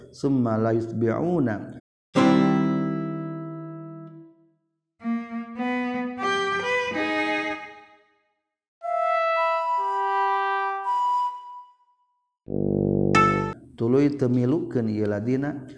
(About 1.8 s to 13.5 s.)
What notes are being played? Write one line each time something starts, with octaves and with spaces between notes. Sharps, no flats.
D#3 G3 C4 D4 E4 G4
A#3
B3
G4 G5
B4
D#4 G#4
E5 F5
B5
G4
B5
G1
A4